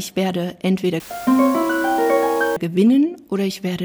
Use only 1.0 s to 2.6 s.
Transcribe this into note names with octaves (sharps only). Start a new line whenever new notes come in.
F5
C4
C#5
E4
F#6
G5
A#4
C#5
G#5
G6